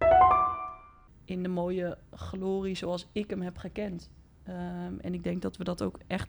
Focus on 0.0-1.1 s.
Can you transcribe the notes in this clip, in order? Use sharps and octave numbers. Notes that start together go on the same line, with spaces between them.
E5
F#5
C6
D6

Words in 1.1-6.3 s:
in de mooie glorie zoals ik hem heb gekend. Ehm, en ik denk dat we dat ook echt